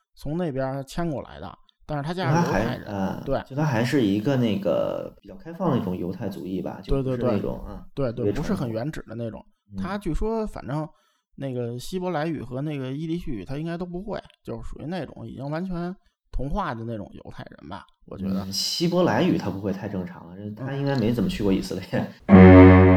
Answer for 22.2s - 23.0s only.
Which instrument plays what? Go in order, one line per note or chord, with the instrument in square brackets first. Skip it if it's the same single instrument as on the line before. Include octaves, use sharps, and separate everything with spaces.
[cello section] F#2